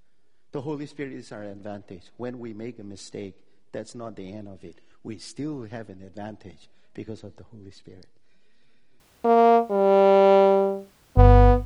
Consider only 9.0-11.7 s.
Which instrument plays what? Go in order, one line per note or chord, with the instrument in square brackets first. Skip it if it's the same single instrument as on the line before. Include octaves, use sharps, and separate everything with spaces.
[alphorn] A#3
G3
[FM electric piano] G1 [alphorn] B3